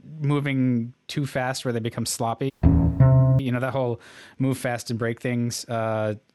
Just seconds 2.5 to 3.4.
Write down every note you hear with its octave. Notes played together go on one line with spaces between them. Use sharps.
D1 E2 C#4
C3